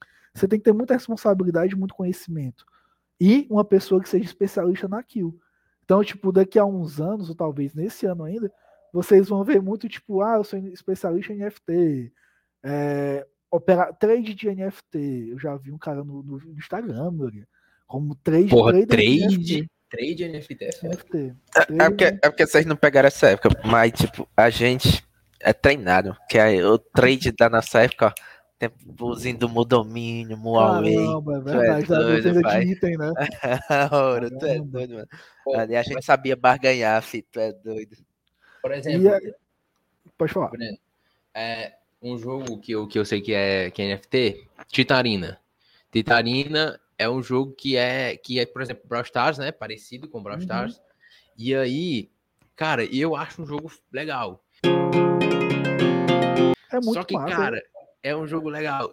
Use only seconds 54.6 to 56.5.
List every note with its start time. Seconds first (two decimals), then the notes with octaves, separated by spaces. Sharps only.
54.64 C#3 F3 G#3 C#5
54.93 C#3 F3 G#3
55.21 C#3 G#3 D#5
55.31 A#4
55.41 G#4
55.50 C#3 G#3 A#4
55.65 C5
55.79 C3 F3 A#3 C#5
56.07 C3 F3 A#3 F5
56.22 D#5
56.36 C3 F3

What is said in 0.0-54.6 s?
você tem que ter muita responsabilidade muito conhecimento. E uma pessoa que seja especialista naquilo. Então, tipo, daqui a uns anos, ou talvez nesse ano ainda, vocês vão ver muito, tipo, ah, eu sou especialista em NFT, é, opera, trade de NFT. Eu já vi um cara no, no Instagram, meu, como trade, Porra, trader de trade? Trade NFT é. NFT. É porque, é porque vocês não pegaram essa época, mas, tipo, a gente é treinado. Que é o trade da nossa época, ó, tempozinho do Mudomínio, Muawei. Caramba, é Tu é verdade. da doido, pai. de item, né? Ouro, tu é doido, mano. Ali a gente sabia barganhar, filho, tu é doido. Por exemplo, E a- Pode falar. Breno, é um jogo que eu, que eu sei que é, que é NFT, Titarina. Titarina é um jogo que é, que é, por exemplo, Brawl Stars, né? Parecido com Brawl Uhum. Stars. E aí, cara, eu acho um jogo legal.